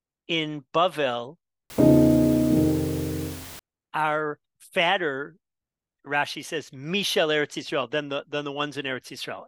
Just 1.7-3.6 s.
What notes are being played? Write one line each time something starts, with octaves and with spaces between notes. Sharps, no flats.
E2 C#3 F3 D#4
F2 C3 D#3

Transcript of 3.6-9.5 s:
are fatter? Rashi says Mishel Eretz Yisrael than the than the ones in Eretz Yisrael.